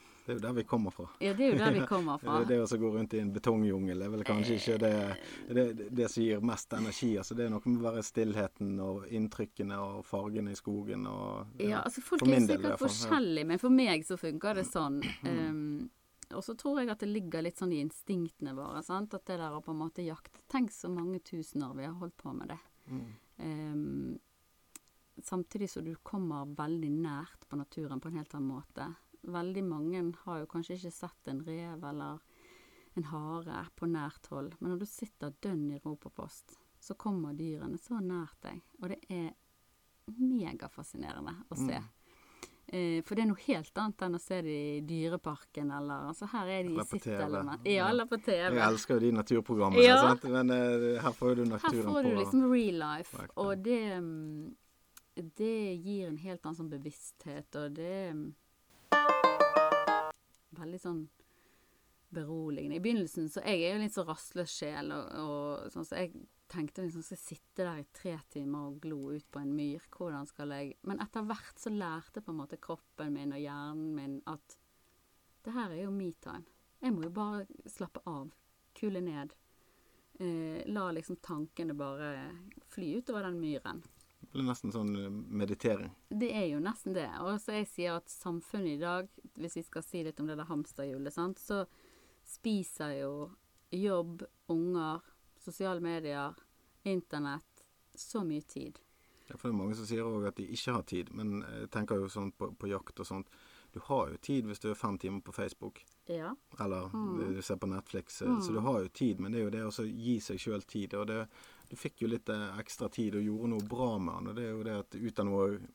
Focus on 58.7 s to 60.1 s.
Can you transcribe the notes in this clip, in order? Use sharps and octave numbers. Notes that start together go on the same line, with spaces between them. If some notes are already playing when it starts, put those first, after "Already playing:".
D4 D5
C5
D#3 C5
D5
D#3 D#5
D5
D#3 G#4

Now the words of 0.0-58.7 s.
Det er jo der vi kommer fra. Ja, det er jo der vi kommer fra. det å gå rundt i en betongjungel er vel kanskje ikke det, det, det, som gir mest energi. Altså, det er noe med å være stillheten og inntrykkene og fargene i skogen. Og, ja, ja altså folk er sikkert forskjellige, men for meg så funker det sånn. Um, og så tror jeg at det ligger litt sånn i instinktene våre. Sant? At det der å på en måte jakte Tenk så mange tusen år vi har holdt på med det. Mm. Um, samtidig så du kommer veldig nært på naturen på en helt annen måte. Veldig mange har jo kanskje ikke sett en rev eller en hare på nært hold, men når du sitter dønn i ro på post, så kommer dyrene så nært deg, og det er megafascinerende å se. Mm. Eh, for det er noe helt annet enn å se det i Dyreparken eller altså Her er de i sitt element. Ja, eller på TV. Jeg elsker jo de naturprogrammene, ja. sant? men uh, her får du naturen på Her får du liksom real life, og det mm, det gir en helt annen sånn bevissthet, og det mm,